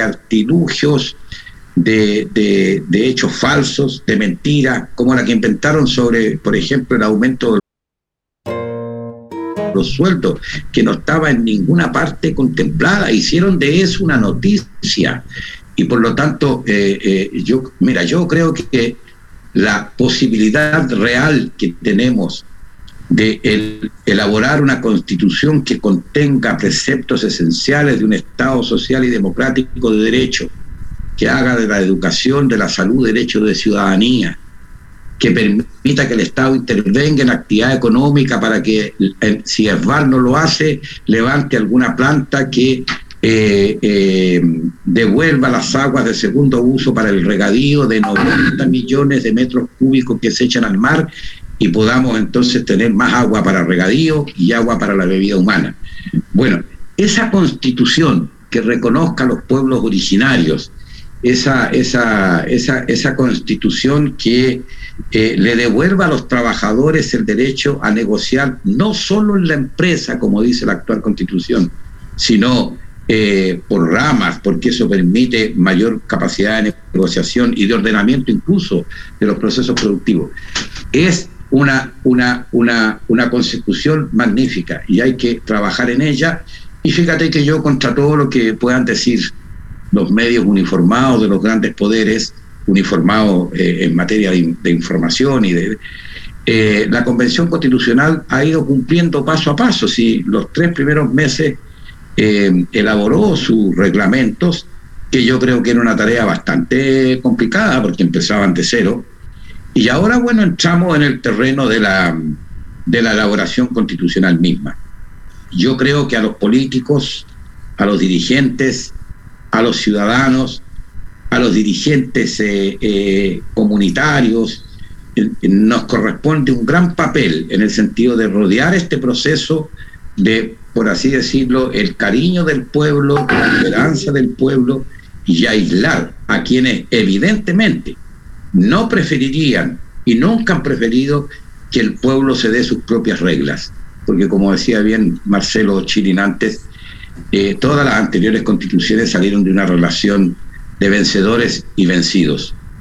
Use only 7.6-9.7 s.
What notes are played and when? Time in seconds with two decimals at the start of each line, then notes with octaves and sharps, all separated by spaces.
8.46 A#2 B4 C5
9.31 E4 A#4
9.56 E3 G#3 D#5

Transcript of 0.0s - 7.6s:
artilugios, de, hechos falsos, de mentiras, como la que inventaron sobre, por ejemplo, el aumento de